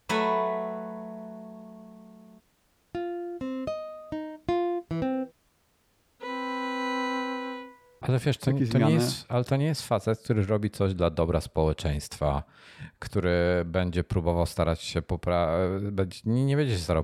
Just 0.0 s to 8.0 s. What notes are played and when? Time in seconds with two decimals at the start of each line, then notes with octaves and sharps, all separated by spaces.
0.09 F#3 A3 B4 E5
2.95 F4
3.41 C4
3.67 D#5
4.12 D#4
4.49 F4
4.91 E3
5.02 C4
6.22 C4 B4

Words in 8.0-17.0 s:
Ale wiesz, to, to nie jest, ale to nie jest facet, który robi coś dla dobra społeczeństwa, który będzie próbował starać się poprawić, nie, nie będzie się starał